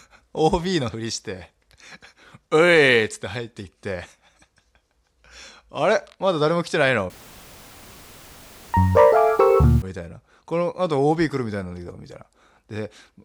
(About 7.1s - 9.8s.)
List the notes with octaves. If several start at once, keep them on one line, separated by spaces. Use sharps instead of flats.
F#2 A#5
A#4 C5 D5 A#5 B5
A4 E5 F5 G#5 D6
G4 A4 A#4 C5 C#6 E6
D2 A#2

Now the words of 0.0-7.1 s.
OB のふりして、ういっつって入っていって、あれ？まだ誰も来てないの？